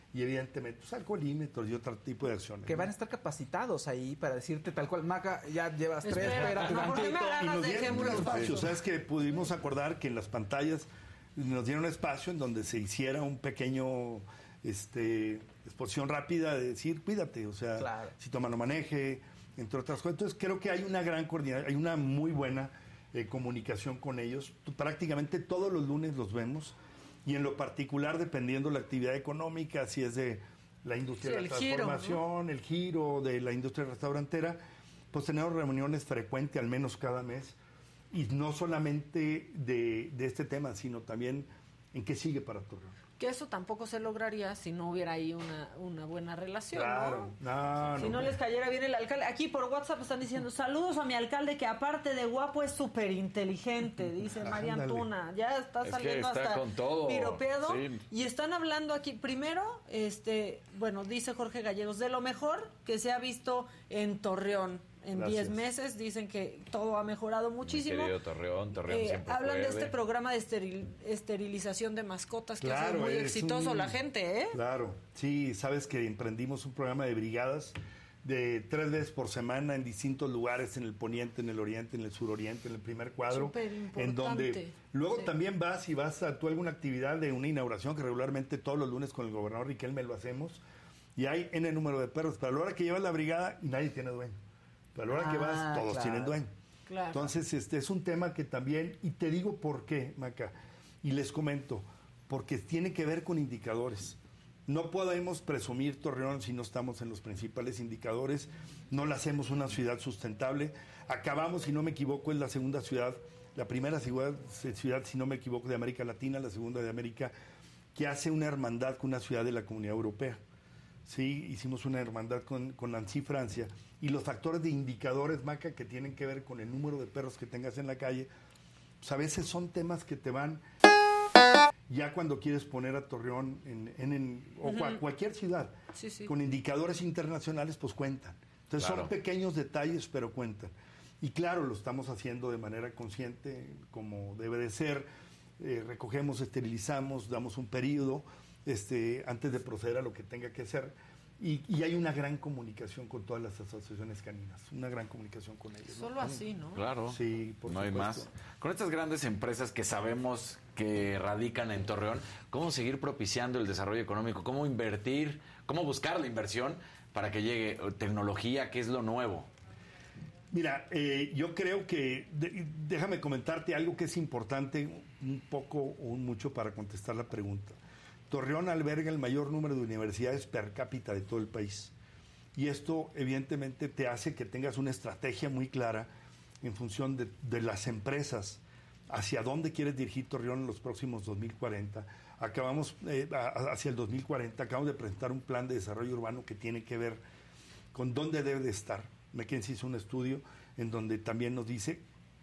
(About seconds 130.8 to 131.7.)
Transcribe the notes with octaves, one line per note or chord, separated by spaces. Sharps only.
G#4
B3
D4